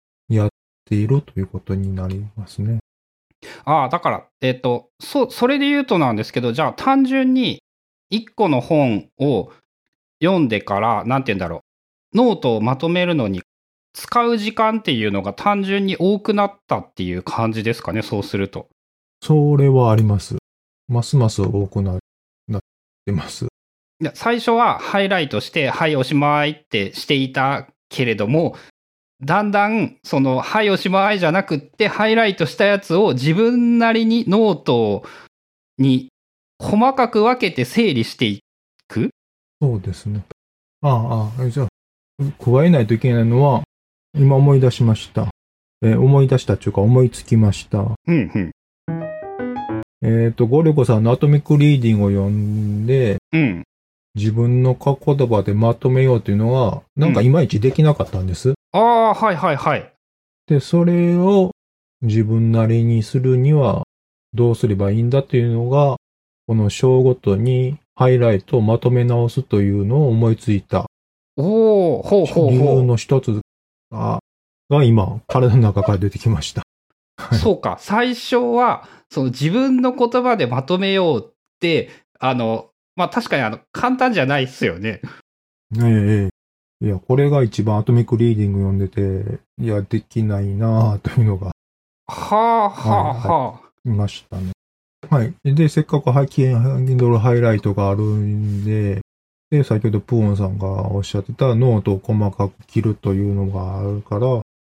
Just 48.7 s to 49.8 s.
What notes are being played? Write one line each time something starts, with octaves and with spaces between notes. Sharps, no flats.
E3
D#5
G4
B3
G#5
A2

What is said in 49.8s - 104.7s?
えっ、と、ごりゅごさんのアトミックリーディングを読んで、うん。自分の書き言葉でまとめようというのは、なんかいまいちできなかったんです。ああ、はいはいはい。で、それを自分なりにするにはどうすればいいんだというのが、この章ごとにハイライトをまとめ直すというのを思いついたおおほうほう理由ほの一つが、が今、体の中から出てきました。う。そうか。最初は、その自分の言葉でまとめようって、あの、まあ確かにあの、簡単じゃないっすよね。ええええいや、これが一番アトミックリーディング読んでて、いや、できないなぁというのがはあはあはあ。いましたね。はい。で、せっかくはい Kindle ハイライトがあるんで、で、先ほどプーンさんがおっしゃってたノートを細かく切るというのがあるから、